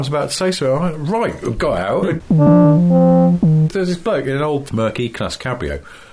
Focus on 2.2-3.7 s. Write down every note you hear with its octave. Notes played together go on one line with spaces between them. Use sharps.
D#3
D3 D4
D#3
F3
D#3
F3
C4
D#3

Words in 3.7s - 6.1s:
There's this bloke in an old Merc Class cabrio.